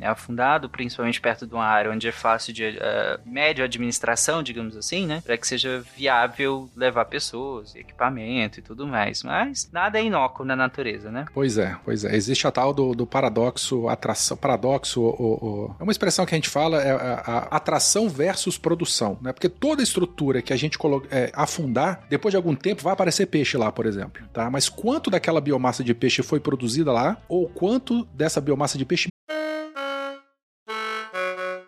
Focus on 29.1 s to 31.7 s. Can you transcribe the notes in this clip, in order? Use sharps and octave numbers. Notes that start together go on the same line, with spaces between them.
D#4
C#4
A3
F#3
F#3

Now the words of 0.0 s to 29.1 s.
É afundado, principalmente perto de uma área onde é fácil de eh, médio administração, digamos assim, né? Para que seja viável levar pessoas, equipamento e tudo mais. Mas nada é inócuo na natureza, né? Pois é, pois é. Existe a tal do, do paradoxo, atração, paradoxo, o, o- é uma expressão que a gente fala, é a, a atração versus produção, né? Porque toda estrutura que a gente é, afundar, depois de algum tempo vai aparecer peixe lá, por exemplo, tá? Mas quanto daquela biomassa de peixe foi produzida lá, ou quanto dessa biomassa de peixe